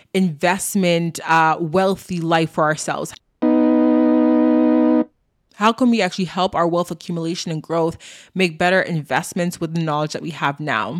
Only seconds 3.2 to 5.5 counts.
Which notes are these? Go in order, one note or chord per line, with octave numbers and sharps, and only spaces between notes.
B3 D#4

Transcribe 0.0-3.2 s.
investment uh, wealthy life for ourselves?